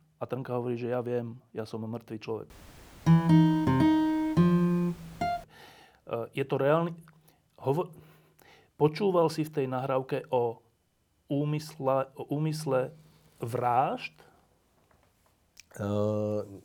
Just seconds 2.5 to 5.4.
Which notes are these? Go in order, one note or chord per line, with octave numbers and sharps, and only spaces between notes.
E3
D#4
C3
D#4
F3
F5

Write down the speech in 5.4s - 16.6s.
E, je to reálny... Hovo... Počúval si v tej nahrávke o úmysle, o úmysle vražd? Uh,